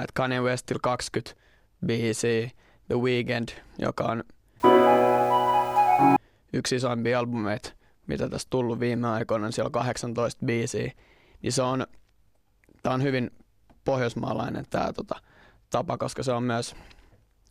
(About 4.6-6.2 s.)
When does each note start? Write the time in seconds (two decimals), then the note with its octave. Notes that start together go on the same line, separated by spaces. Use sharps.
4.63 B2 B3 E4 C#5 B5
4.86 G#5
5.09 G#5
5.30 B5
5.46 B5
5.53 G#5
5.76 G#5
5.87 F#5
5.99 C#3 F#3 E4 G#5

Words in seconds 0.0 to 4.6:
Et Kanye Westillä 20 biisiä, The Weeknd, joka on